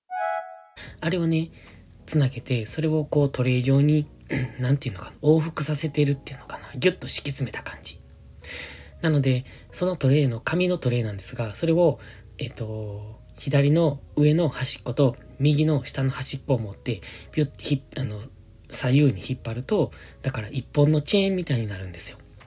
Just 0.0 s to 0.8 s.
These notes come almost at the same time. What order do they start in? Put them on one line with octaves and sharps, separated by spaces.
F#5 G#5 E5